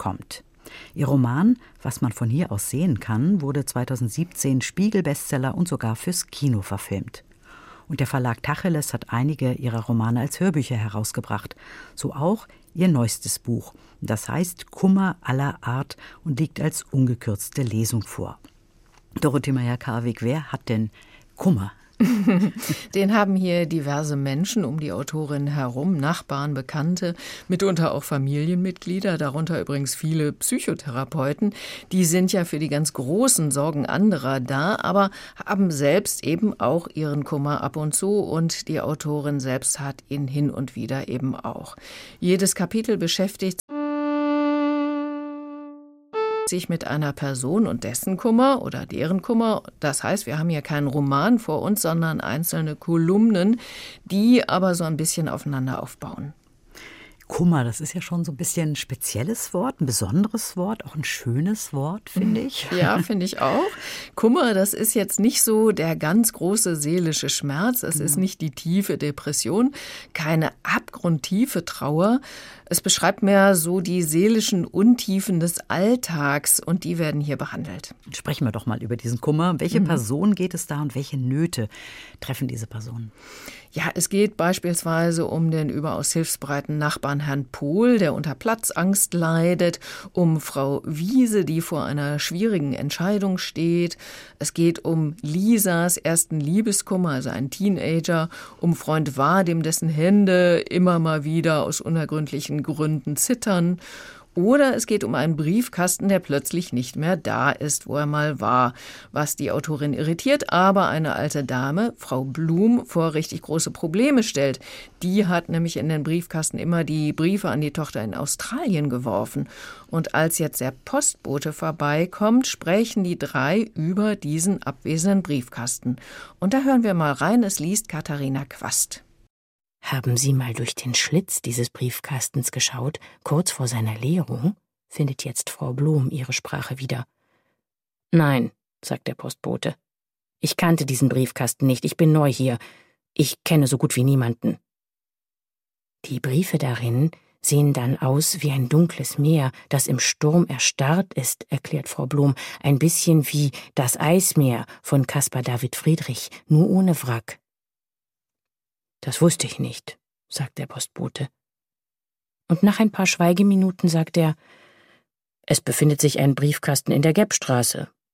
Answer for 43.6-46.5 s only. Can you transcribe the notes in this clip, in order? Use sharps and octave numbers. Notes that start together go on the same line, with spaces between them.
D4
A4